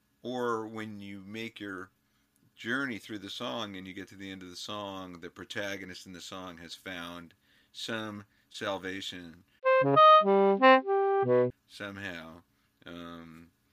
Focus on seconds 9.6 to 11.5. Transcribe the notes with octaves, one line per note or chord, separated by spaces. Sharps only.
C5
C#3
D#5
G3
C4
G4
B2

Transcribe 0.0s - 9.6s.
or when you make your journey through the song and you get to the end of the song, the protagonist in the song has found some salvation